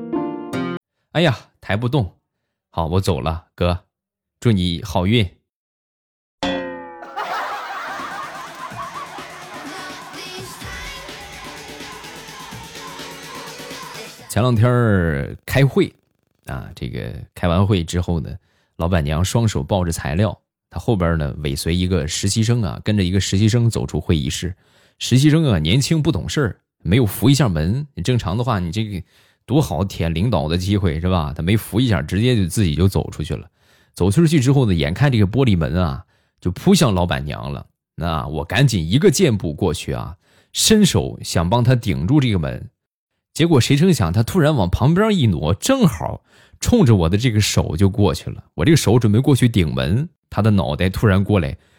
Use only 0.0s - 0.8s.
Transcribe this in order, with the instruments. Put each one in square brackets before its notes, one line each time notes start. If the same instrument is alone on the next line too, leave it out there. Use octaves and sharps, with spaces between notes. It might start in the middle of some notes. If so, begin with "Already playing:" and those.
Already playing: [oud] E3 [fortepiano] A#3
[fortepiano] D4 F4
[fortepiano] C3 [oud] F3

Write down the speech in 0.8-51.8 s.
哎呀，抬不动，好，我走了，哥，祝你好运。前两天儿开会，啊，这个开完会之后呢，老板娘双手抱着材料，她后边呢尾随一个实习生啊，跟着一个实习生走出会议室。实习生啊，年轻不懂事儿，没有扶一下门。正常的话，你这个多好舔领导的机会是吧？他没扶一下，直接就自己就走出去了。走出去之后呢，眼看这个玻璃门啊，就扑向老板娘了。那我赶紧一个箭步过去啊，伸手想帮他顶住这个门。结果谁成想，他突然往旁边一挪，正好冲着我的这个手就过去了。我这个手准备过去顶门，他的脑袋突然过来，